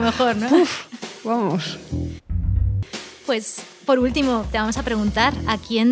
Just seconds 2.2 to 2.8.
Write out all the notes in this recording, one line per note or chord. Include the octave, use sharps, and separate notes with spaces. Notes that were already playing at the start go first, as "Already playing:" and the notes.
F2
G2
G2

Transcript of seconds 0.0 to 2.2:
mejor, ¿no? Vamos.